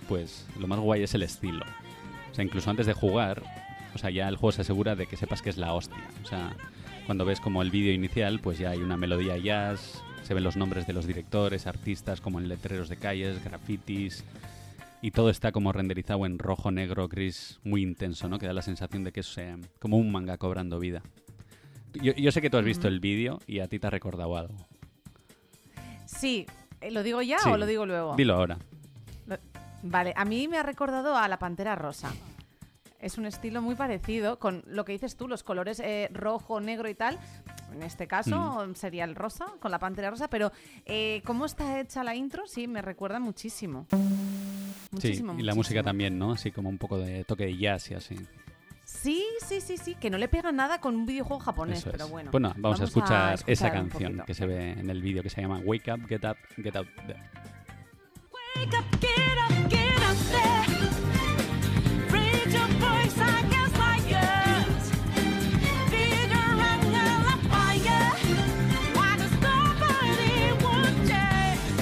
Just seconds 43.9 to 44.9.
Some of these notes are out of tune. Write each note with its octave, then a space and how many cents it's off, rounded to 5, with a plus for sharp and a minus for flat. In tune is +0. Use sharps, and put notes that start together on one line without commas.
G3 +5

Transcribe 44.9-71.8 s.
Muchísimo, sí, y la música también, ¿no? Así como un poco de toque de jazz y así. Sí, sí, sí, sí, que no le pega nada con un videojuego japonés, Eso pero es. bueno. vamos, a escuchar, esa canción que se ve en el vídeo que se llama Wake Up, Get Up, Get Out There. Wake up, get up, get up there. Raise your voice against liars. Figure